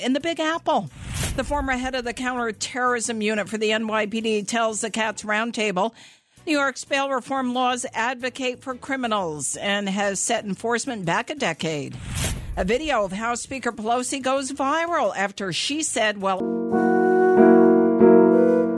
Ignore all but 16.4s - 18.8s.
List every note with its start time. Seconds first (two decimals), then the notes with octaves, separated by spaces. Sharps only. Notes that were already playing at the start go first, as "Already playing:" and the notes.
Already playing: F#3 A#3 E4
16.70 F#3 A#3 E4 F#4
17.35 F#3 A#3 E4
17.99 F#3 A#3 E4 A#4
18.32 B4